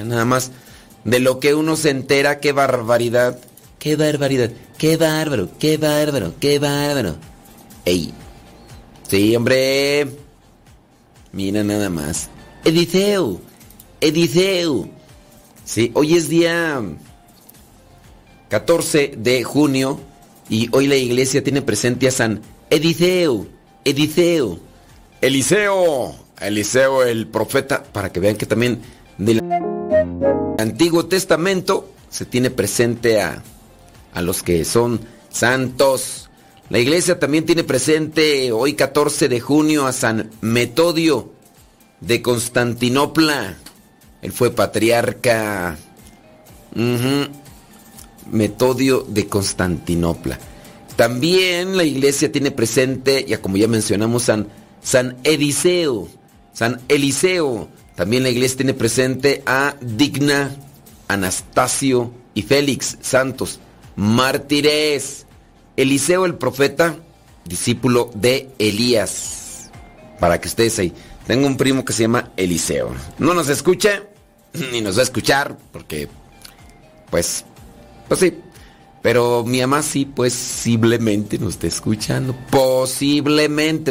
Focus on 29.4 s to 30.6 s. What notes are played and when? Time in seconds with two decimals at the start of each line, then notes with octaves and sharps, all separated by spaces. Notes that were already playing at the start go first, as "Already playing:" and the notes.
Already playing: F3
29.51 F5
29.60 G#3 F4
29.91 F2 D#5
30.21 C#3 A#3 D#4 G#4 C#5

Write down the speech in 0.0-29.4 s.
nada más. De lo que uno se entera, qué barbaridad. Qué barbaridad. Qué bárbaro. Qué bárbaro. Qué bárbaro. Ey. Sí, hombre. Mira nada más. Ediceo. Ediceo. Sí, hoy es día 14 de junio y hoy la iglesia tiene presente a San Ediceo. Ediceo. Eliseo. Eliseo el profeta, para que vean que también del